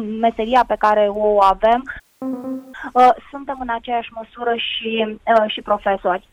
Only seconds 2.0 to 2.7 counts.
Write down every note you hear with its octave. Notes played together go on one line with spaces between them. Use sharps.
C4
B3
C4